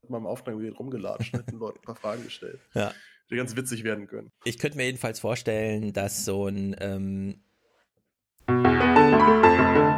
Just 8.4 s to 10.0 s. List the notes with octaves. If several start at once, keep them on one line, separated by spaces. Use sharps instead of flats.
B2
E2
B3
D3 A5
D2
B5
A3
F2 A5
F1
D3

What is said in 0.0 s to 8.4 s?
mit meinem Aufnahmegerät rumgelatscht, hätte den Leuten ein paar Fragen gestellt. Ja. Die ganz witzig werden können. Ich könnte mir jedenfalls vorstellen, dass so ein ähm,